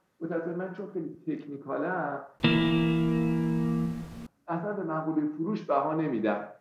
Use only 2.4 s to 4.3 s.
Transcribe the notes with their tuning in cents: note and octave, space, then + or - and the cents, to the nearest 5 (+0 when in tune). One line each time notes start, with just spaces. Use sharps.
E3 +0 A#3 +0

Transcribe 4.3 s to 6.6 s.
اصلا به مقوله فروش بها نمیدم.